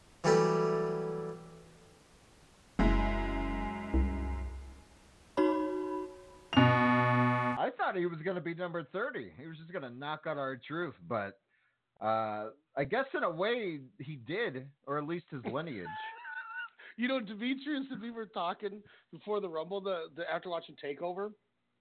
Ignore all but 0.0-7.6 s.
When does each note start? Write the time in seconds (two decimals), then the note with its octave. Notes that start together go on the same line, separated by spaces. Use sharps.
0.24 E3 F#3 G3 A3 G4 D5
2.79 F1 F#2 G#3 E4
3.94 C2
5.37 D#4 F#4 C#5 B5
6.53 B2 F7